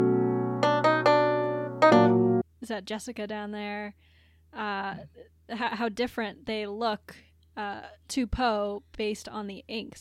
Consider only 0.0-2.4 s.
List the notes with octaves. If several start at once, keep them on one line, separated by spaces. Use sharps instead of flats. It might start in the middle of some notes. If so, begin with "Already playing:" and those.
Already playing: B2 F#3 A3 C#4
D4
D#4
D4
D#4
A#2 F#3 A#3 D4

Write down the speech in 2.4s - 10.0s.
is that Jessica down there? Uh, how, how different they look uh, to Poe based on the inks.